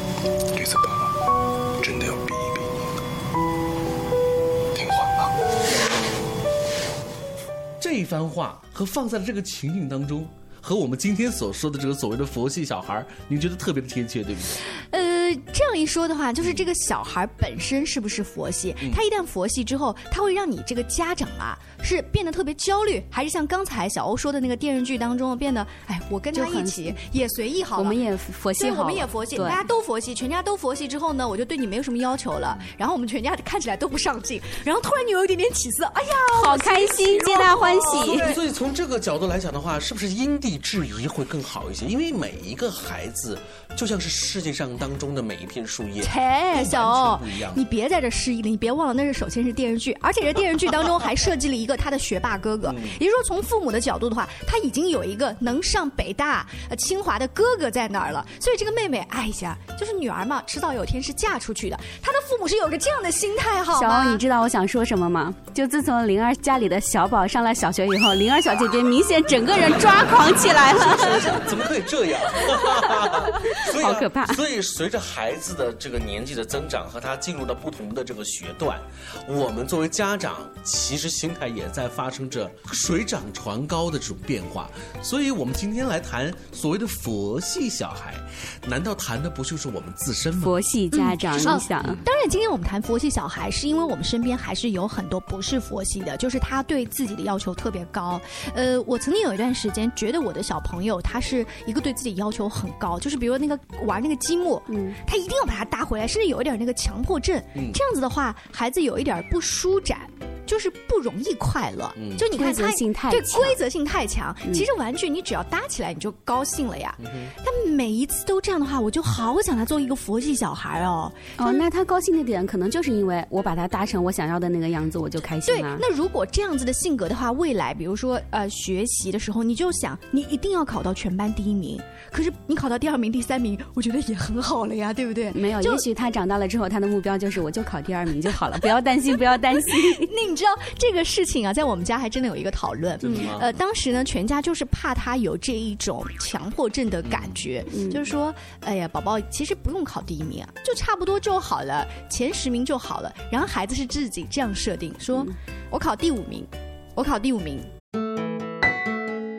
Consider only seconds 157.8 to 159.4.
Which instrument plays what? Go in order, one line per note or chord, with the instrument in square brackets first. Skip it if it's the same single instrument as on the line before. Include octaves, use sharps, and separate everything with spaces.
[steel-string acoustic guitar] A3
E3
E3
[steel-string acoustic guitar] F#4 [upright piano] B6
[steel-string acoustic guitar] A3
C#4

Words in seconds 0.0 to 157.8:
这次爸爸这番话和放在了这个情景当中，和我们今天所说的这个所谓的佛系小孩儿，您觉得特别的贴切，对不对？呃，这样一说的话，就是这个小孩本身是不是佛系？嗯。他一旦佛系之后，他会让你这个家长啊，是变得特别焦虑，还是像刚才小欧说的那个电视剧当中变得，哎，我跟他一起也随意好了，我们也佛系对，好我们也佛系，大家都佛系，全家都佛系之后呢，我就对你没有什么要求了，然后我们全家看起来都不上进，然后突然你有一点点起色，哎呀，好开心，皆大欢喜。所以从这个角度来讲的话，是不是因地制宜会更好一些？因为每一个孩子就像是世界上当中的的每一片树叶，切，小欧不一样，你别在这失忆了，你别忘了那是首先是电视剧，而且这电视剧当中还设计了一个他的学霸哥哥，也就是说从父母的角度的话，他已经有一个能上北大、呃清华的哥哥在那儿了，所以这个妹妹，哎呀，就是女儿嘛，迟早有天是嫁出去的，她的父母是有个这样的心态，好小？欧，你知道我想说什么吗？就自从灵儿家里的小宝上了小学以后，灵儿小姐姐明显整个人抓狂起来了。怎么可以这样？所以、啊、好可怕所以随着孩子的这个年纪的增长和他进入到不同的这个学段，我们作为家长，其实心态也在发生着水涨船高的这种变化。所以我们今天来谈所谓的佛系小孩，难道谈的不就是我们自身吗？佛系家长，哦你想？当然，今天我们谈佛系小孩，是因为我们身边还是有很多不是佛系的，就是他对自己的要求特别高。呃，我曾经有一段时间觉得我的小朋友他是一个对自己要求很高，就是比如那个玩那个积木，嗯，他一定要把它搭回来，甚至有一点那个强迫症。嗯这样子的话，孩子有一点不舒展。就是不容易快乐，嗯就你看他规则性太对规则性太强。嗯其实玩具你只要搭起来你就高兴了呀。嗯但每一次都这样的话，我就好想他做一个佛系小孩哦。哦，那他高兴的点可能就是因为我把他搭成我想要的那个样子，我就开心对，了。那如果这样子的性格的话，未来比如说呃学习的时候，你就想你一定要考到全班第一名。可是你考到第二名、第三名，我觉得也很好了呀，对不对？没有，也许他长大了之后，他的目标就是我就考第二名就好了， 不要担心，不要担心。那你知道这个事情啊，在我们家还真的有一个讨论。呃，当时呢，全家就是怕他有这一种强迫症的感觉，嗯就是说，哎呀，宝宝其实不用考第一名啊，就差不多就好了，前十名就好了。然后孩子是自己这样设定，说、嗯我考第五名。我考第五名，